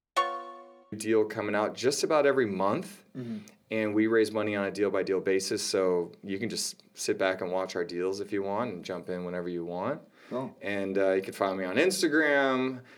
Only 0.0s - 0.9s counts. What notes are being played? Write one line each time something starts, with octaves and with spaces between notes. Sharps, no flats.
B3 F4 C#5 C#6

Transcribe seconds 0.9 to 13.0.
deal coming out just about every month, and we raise money on a deal by deal basis. So you can just sit back and watch our deals if you want, and jump in whenever you want. Cool. And uh, you can find me on Instagram.